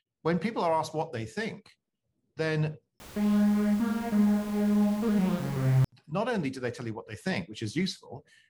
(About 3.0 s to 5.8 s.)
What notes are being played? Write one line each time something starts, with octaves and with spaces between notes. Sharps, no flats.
G#3
A#3
G#3
A#3
G#3
F#3
F3
C#3
C3